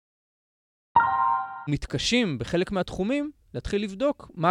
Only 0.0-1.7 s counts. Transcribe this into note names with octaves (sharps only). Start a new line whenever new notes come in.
G5 A#5 C6 F6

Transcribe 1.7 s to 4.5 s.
מתקשים בחלק מהתחומים, להתחיל לבדוק מה